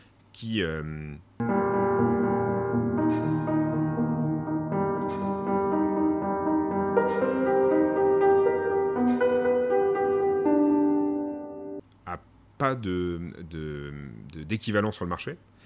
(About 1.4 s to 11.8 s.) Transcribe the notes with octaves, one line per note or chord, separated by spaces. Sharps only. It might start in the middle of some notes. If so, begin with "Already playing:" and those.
Already playing: A#2 A#3
G3
G3
A#2
G3
G3
A#2
D#4
D#3
D#4
D#3
A#3
D#3
D#4
G3
G3
G3
G3
D#4
D#4
G3
D#4
G3
A#4
C4
G4
D#4
G4
G4
A#4
G4
B3
B4
B4
G4
G4
G4
D4
D4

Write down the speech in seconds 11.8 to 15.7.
a pas d'équivalent de, sur le marché